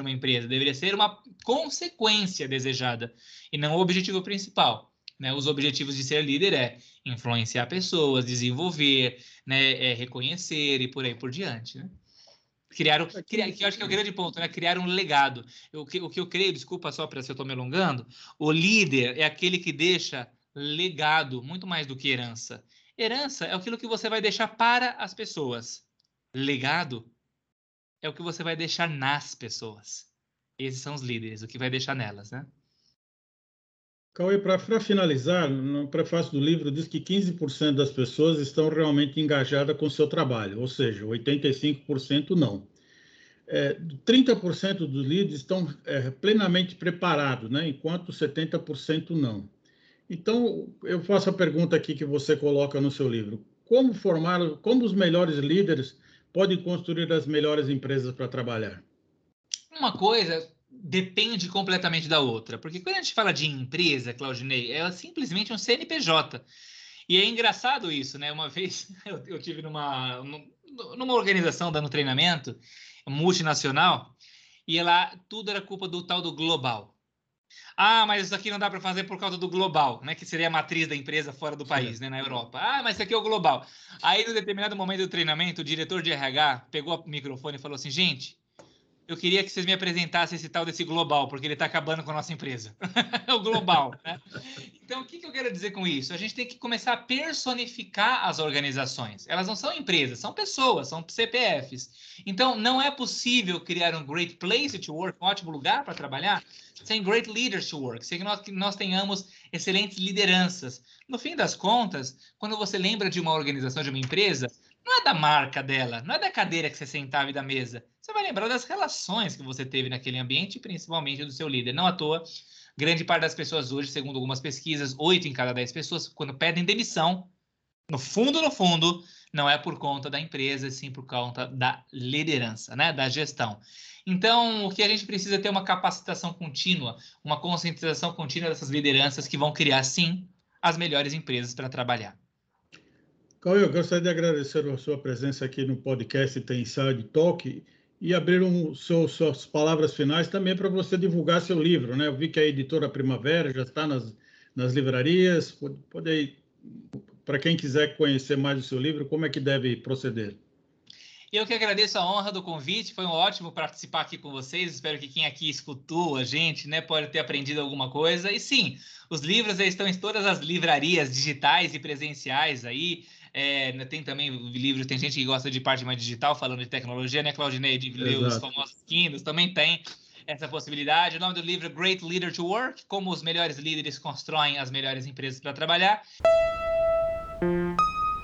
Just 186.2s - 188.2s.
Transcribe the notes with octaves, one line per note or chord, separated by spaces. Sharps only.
E5
F3
D#6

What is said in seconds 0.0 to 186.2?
uma empresa. Deveria ser uma consequência desejada e não o objetivo principal. Né? Os objetivos de ser líder é influenciar pessoas, desenvolver, né? é reconhecer e por aí por diante. Né? Criar, criar, que eu acho que é o grande ponto, né? Criar um legado. o, que, o que eu creio, desculpa só para se eu estou me alongando, o líder é aquele que deixa legado, muito mais do que herança. Herança é aquilo que você vai deixar para as pessoas. Legado é o que você vai deixar nas pessoas. Esses são os líderes, o que vai deixar nelas, né? Cauê, para finalizar, no prefácio do livro diz que 15% das pessoas estão realmente engajadas com o seu trabalho, ou seja, 85% não. É, 30% dos líderes estão é, plenamente preparados, né, enquanto 70% não. Então, eu faço a pergunta aqui que você coloca no seu livro: como formar, como os melhores líderes podem construir as melhores empresas para trabalhar? Uma coisa depende completamente da outra. Porque quando a gente fala de empresa, Claudinei, é simplesmente um CNPJ. E é engraçado isso, né? Uma vez eu, eu tive numa, numa organização dando treinamento multinacional e lá tudo era culpa do tal do global. Ah, mas isso aqui não dá para fazer por causa do global, né? Que seria a matriz da empresa fora do país, Sim. né? Na Europa. Ah, mas isso aqui é o global. Aí, no determinado momento do treinamento, o diretor de RH pegou o microfone e falou assim: gente, eu queria que vocês me apresentassem esse tal desse global, porque ele está acabando com a nossa empresa. o global. Né? Então, o que, que, eu quero dizer com isso? A gente tem que começar a personificar as organizações. Elas não são empresas, são pessoas, são CPFs. Então, não é possível criar um great place to work, um ótimo lugar para trabalhar, sem great leaders to work, sem que nós, que nós tenhamos excelentes lideranças. No fim das contas, quando você lembra de uma organização, de uma empresa, não é da marca dela, não é da cadeira que você sentava e da mesa. Você vai lembrar das relações que você teve naquele ambiente, principalmente do seu líder. Não à toa, grande parte das pessoas hoje, segundo algumas pesquisas, oito em cada dez pessoas, quando pedem demissão, no fundo, no fundo, não é por conta da empresa, sim por conta da liderança, né, da gestão. Então, o que a gente precisa é ter uma capacitação contínua, uma conscientização contínua dessas lideranças que vão criar, sim, as melhores empresas para trabalhar. Cauê, eu gostaria de agradecer a sua presença aqui no podcast Tem Inside Talk e abrir um, seu, suas palavras finais também para você divulgar seu livro, né? Eu vi que a editora Primavera já está nas, nas livrarias. Pode, pode para quem quiser conhecer mais o seu livro, como é que deve proceder? Eu que agradeço a honra do convite, foi um ótimo participar aqui com vocês. Espero que quem aqui escutou a gente, né, pode ter aprendido alguma coisa. E sim, os livros estão em todas as livrarias digitais e presenciais aí. É, né, tem também livros, tem gente que gosta de parte mais digital, falando de tecnologia, né, Claudinei, de ler os famosos Kindles, também tem essa possibilidade. O nome do livro é Great Leader to Work, como os melhores líderes constroem as melhores empresas para trabalhar.